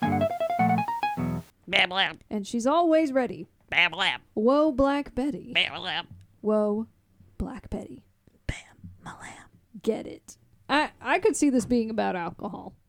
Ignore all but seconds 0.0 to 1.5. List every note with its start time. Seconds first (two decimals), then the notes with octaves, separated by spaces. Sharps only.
0.02 G2 D3 F3 A#3 G#5
0.12 F#5
0.21 E5
0.31 F5
0.40 E5
0.50 F5
0.59 A#2 F3 A3 F#5
0.69 F#5
0.78 G#5
0.88 A#5
1.03 G#5
1.17 E2 B2 F#3